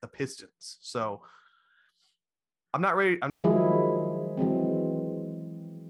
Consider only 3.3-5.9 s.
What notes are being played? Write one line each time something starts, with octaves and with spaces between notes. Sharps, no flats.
D#3 F3 F#3 G#3 E4 G#4
E3 F#3 G#3 C4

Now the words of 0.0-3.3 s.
the Pistons. So I'm not ready. I'm